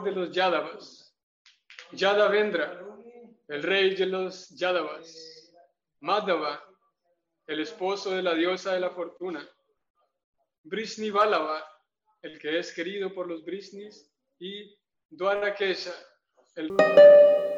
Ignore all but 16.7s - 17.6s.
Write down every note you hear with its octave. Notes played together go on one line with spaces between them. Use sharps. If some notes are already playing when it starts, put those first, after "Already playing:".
Already playing: G3
D#5
D5